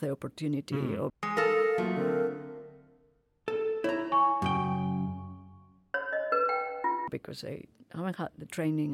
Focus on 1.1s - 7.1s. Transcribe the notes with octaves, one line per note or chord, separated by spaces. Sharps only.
G#3 D#6 C#7
A4 A#4 F5
F#3 A3 A#3 F4
D3 C4 A#4
A4
E4 C#5 A#5
G#5 C#6
F#2 C#3 G5
C#5
D#5
B4
G5
F4